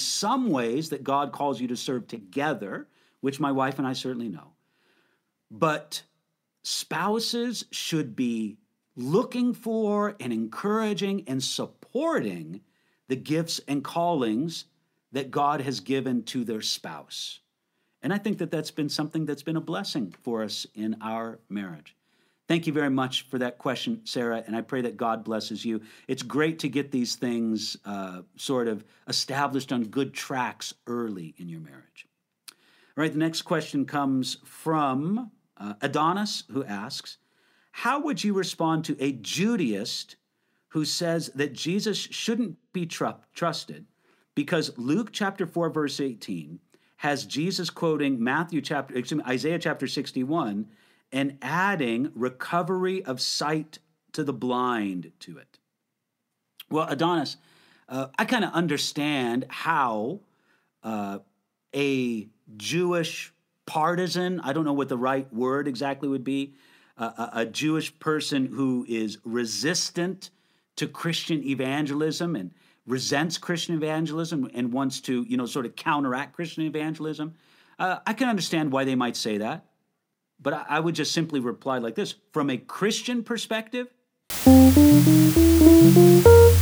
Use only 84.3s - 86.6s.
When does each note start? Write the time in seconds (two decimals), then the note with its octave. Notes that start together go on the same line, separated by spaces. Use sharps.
84.47 F2 C4
84.77 D4
84.92 C3 F3
85.07 D#4
85.36 D#2 E4
85.61 D#4
85.66 E4
85.81 C#3 F#3
85.96 F4
86.26 F2 A#4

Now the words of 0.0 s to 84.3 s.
some ways that God calls you to serve together, which my wife and I certainly know. But spouses should be looking for and encouraging and supporting the gifts and callings that God has given to their spouse. And I think that that's been something that's been a blessing for us in our marriage. Thank you very much for that question, Sarah, and I pray that God blesses you. It's great to get these things uh, sort of established on good tracks early in your marriage. All right, the next question comes from uh, Adonis, who asks How would you respond to a Judaist who says that Jesus shouldn't be tr- trusted because Luke chapter 4, verse 18 has Jesus quoting Matthew chapter, excuse me, Isaiah chapter 61 and adding recovery of sight to the blind to it. Well, Adonis, uh, I kind of understand how uh, a Jewish partisan, I don't know what the right word exactly would be, uh, a, a Jewish person who is resistant to Christian evangelism and resents Christian evangelism and wants to, you know, sort of counteract Christian evangelism, uh, I can understand why they might say that. But I, I would just simply reply like this From a Christian perspective,